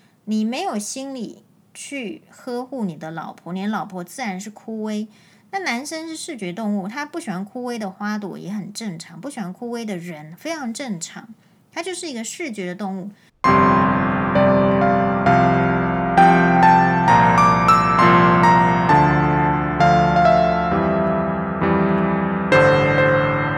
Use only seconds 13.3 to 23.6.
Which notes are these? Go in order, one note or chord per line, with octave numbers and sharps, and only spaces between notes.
G1 F2 C3 G3 C6
G1 F2 C3 G3 D5
F5
C2 C3 F3 F5
C2 C3 F3 G5
A5
C2 A#2 F3 A#5
D6
E6
C2 A#2 F3 C6
A#5
D2 D3 F3 A5
D2 D3 F3 F5
F5
E5
F2 E3 G3
F2 E3 G3
A1 G2 D3 C5
C5